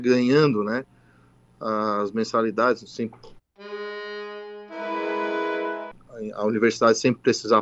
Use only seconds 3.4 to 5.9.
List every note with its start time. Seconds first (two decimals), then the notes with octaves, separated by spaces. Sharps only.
3.58 G#3
4.71 G#3 E4 A#4 B4